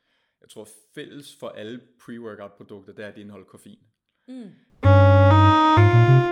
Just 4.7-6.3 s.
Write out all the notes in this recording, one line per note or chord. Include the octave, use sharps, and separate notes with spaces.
G2 C#4
D#4
G#2 F4
A#2
C3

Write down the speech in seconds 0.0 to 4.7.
Jeg tror fælles for alle pre-workout produkter, det er, at det indeholder koffein. Mm.